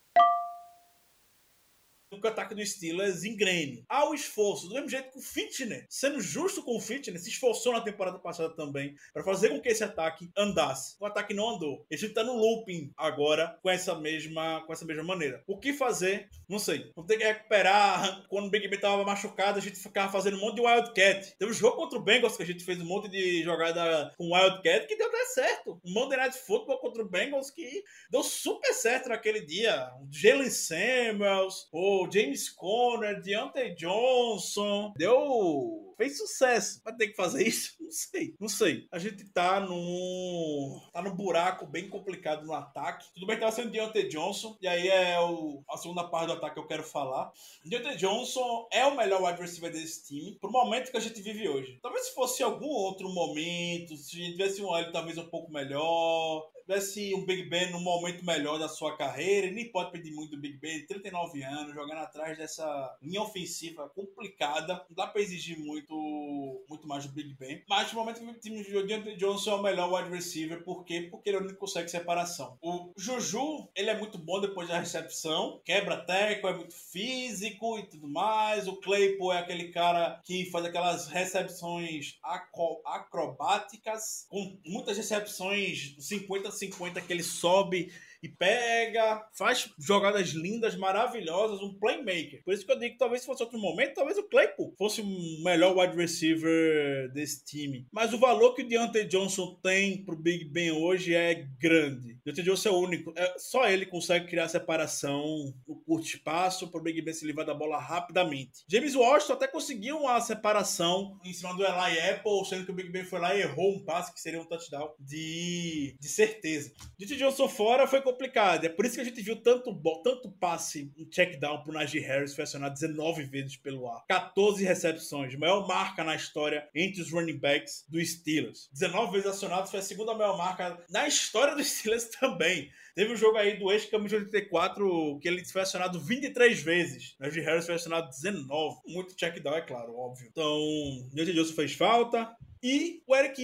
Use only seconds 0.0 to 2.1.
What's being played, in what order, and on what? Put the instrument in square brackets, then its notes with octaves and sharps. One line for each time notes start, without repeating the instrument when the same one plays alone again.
[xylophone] F5 D6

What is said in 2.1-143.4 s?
com que o ataque do Steelers engrene. Há o esforço, do mesmo jeito que o Fitness, sendo justo com o Fitness, se esforçou na temporada passada também para fazer com que esse ataque andasse. O ataque não andou. Gente tá no looping agora com essa mesma, com essa mesma maneira. O que fazer? Não sei. Vamos ter que recuperar. Quando o Big Ben tava machucado, a gente ficava fazendo um monte de Wildcat. Teve um jogo contra o Bengals que a gente fez um monte de jogada com Wildcat que deu até certo. Um Monday Night Football contra o Bengals que deu super certo naquele dia. O Jalen Samuels, o James Conner, Deontay Johnson. Deu fez sucesso. Vai ter que fazer isso? Não sei. Não sei. A gente tá num. tá num buraco bem complicado no ataque. Tudo bem que tá sendo Deontay Johnson. E aí é o... a segunda parte do ataque que eu quero falar. Deontay Johnson é o melhor wide receiver desse time. Pro momento que a gente vive hoje. Talvez se fosse algum outro momento, se tivesse um L talvez um pouco melhor, tivesse um Big Ben num momento melhor da sua carreira, nem pode pedir muito do Big Ben, 39 anos, jogando atrás dessa linha ofensiva complicada, não dá pra exigir muito, muito mais do Big Ben. Mas no momento que o time de Deontay Johnson é o melhor wide receiver, por quê? Porque ele não consegue separação. O Juju, ele é muito bom depois da recepção, quebra teco, é muito físico e tudo mais. O Claypool é aquele cara que faz aquelas recepções acrobáticas, com muitas recepções 50 50 que ele sobe e pega, faz jogadas lindas, maravilhosas, um playmaker. Por isso que eu digo que talvez se fosse outro momento, talvez o Claypool fosse o melhor wide receiver desse time. Mas o valor que o Deontay Johnson tem pro Big Ben hoje é grande. Deontay Johnson é o único, é, só ele consegue criar separação no curto espaço pro Big Ben se livrar da bola rapidamente. James Washington até conseguiu uma separação em cima do Eli Apple, sendo que o Big Ben foi lá e errou um passe que seria um touchdown de, de certeza. Deontay Johnson fora foi complicado. É por isso que a gente viu tanto, tanto passe, um check down pro Najee Harris, foi acionado 19 vezes pelo ar. 14 recepções, maior marca na história entre os running backs do Steelers. 19 vezes acionado, foi a segunda maior marca na história do Steelers também. Teve um jogo aí do de 84 que ele foi acionado 23 vezes. Najee Harris foi acionado 19. Muito check down, é claro, óbvio. Então, Newton Johnson fez falta. E o Eric